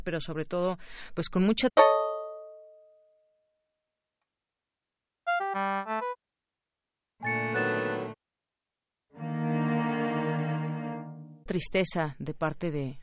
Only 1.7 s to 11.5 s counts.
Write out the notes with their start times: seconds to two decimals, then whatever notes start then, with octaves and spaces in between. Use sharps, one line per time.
1.77 A4 C#5 D#5
5.27 F5
5.40 G4
5.54 G3
5.87 A3
6.01 B4
7.23 A#2 D3 A3 G#5 A6 C#7
7.54 D#3 F#3 B3 F#6 A6 E7
9.15 D3 D#3 A#3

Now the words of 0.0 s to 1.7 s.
pero sobre todo pues con mucha